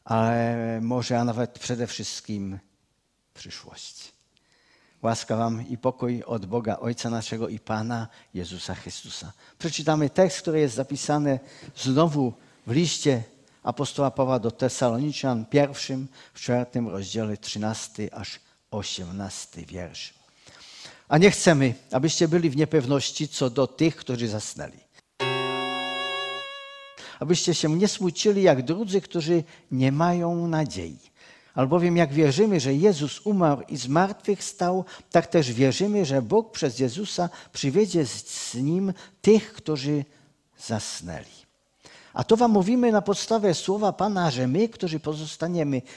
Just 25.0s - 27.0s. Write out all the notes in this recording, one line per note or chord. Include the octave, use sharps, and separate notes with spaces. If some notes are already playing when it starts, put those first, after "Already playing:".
C3 F#4 C#5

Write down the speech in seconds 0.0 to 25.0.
ale może, a nawet przede wszystkim przyszłość. Łaska Wam i pokój od Boga Ojca naszego i Pana Jezusa Chrystusa. Przeczytamy tekst, który jest zapisany znowu w liście apostoła Pawła do Tesaloniczan, pierwszym, w czwartym rozdziale, 13 aż 18 wiersz. A nie chcemy, abyście byli w niepewności co do tych, którzy zasnęli.